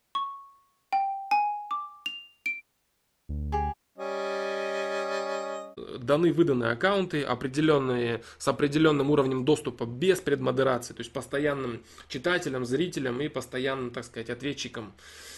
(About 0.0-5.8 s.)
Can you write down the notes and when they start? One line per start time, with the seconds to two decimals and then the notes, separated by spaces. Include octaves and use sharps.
0.15 C#6
0.93 G5
1.31 G#5
1.71 D6
2.06 F7
2.46 D7
3.29 D2
3.52 G4 G#4
3.98 G3 C#4 D#5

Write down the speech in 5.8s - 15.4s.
даны выданы аккаунты определенные, с определенным уровнем доступа без предмодерации, то есть постоянным читателям, зрителям и постоянным, так сказать, ответчикам.